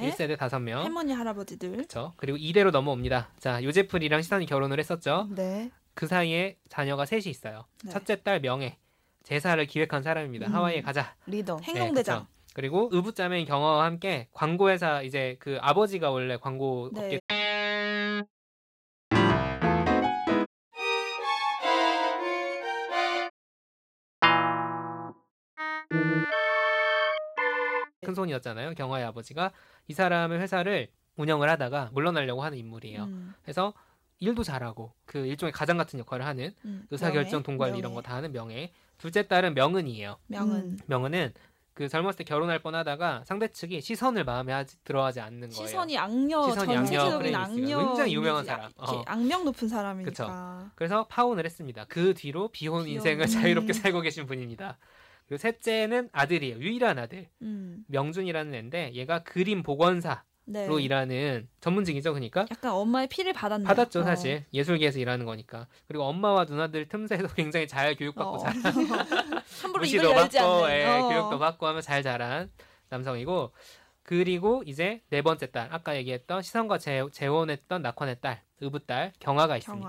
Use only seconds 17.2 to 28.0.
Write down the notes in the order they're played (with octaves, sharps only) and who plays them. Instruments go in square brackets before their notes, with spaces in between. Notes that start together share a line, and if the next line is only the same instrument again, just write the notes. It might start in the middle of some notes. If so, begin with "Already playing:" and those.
[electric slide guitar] G#3
[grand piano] A2 D3 F3 G3
C2
E2 A3 F4 A4
A3 B3 C4 D#4 F#4
F#5 G#5
G#3 B3 D#4 E4
[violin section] G4 A#4 D#6
G#5 A5 C#6
D#4 E4 A#4 C5 F5 F#5
F4 C#5 C#7
A#4 G5
F4 D5 D#5 F#5
[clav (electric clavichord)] A#2 E3 D#5 F5
[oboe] D#4
[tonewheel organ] D#3 E3 [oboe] D4
[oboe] A4 [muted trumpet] D#5 [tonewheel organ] C#6 G6
[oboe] D4 [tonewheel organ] B4 A5 C6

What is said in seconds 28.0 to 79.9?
큰 손이었잖아요. 경화의 아버지가 이 사람의 회사를 운영을 하다가 물러나려고 하는 인물이에요. 음. 그래서 일도 잘하고 그 일종의 가장 같은 역할을 하는 음. 의사결정? 동관. 이런 거 다 하는 명예. 둘째 딸은 명은이에요. 명은 음. 명은은 그 젊었을 때 결혼할 뻔하다가 상대 측이 시선을 마음에 하지, 들어하지 않는 거예요. 시선이 악녀 시선이 전체적인. 악녀 굉장히 유명한 사람. 어. 악명 높은 사람이니까 그래서 파혼을 했습니다. 그 뒤로 비혼 비혼. 인생을 자유롭게 살고 계신 분입니다. 그리고 셋째는 아들이에요. 유일한 아들. 음. 명준이라는 애인데 얘가 그림 복원사로 네. 일하는 전문직이죠. 그러니까 약간 엄마의 피를 받았네요. 받았죠 어. 사실 예술계에서 일하는 거니까 그리고 엄마와 누나들 틈새에서 굉장히 잘 교육받고 어. 잘 함부로 입을 열지 받고 않는. 예, 어. 교육도 받고 하면 잘 자란 남성이고 그리고 이제 네 번째 딸 아까 얘기했던 시선과 재, 재혼했던 낙환의 딸 의붓딸 경화가 있습니다.